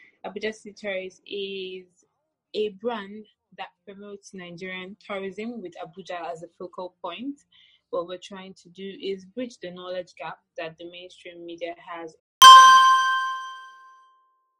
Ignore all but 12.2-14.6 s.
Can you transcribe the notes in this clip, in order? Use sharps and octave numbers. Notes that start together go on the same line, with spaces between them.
C6 G6